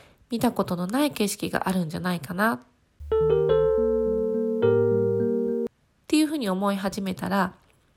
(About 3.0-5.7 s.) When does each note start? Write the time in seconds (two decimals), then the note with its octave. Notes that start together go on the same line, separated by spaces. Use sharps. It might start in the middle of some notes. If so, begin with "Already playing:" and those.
Already playing: D2
3.12 A4
3.21 D#3
3.30 G4 A#4
3.49 C2 A4 C5
3.78 A#3
4.06 G3
4.34 A#3
4.63 A2 G4 A#4
4.91 G3
5.20 A#3
5.48 A#3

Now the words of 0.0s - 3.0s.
見たことのない景色があるんじゃないかなっ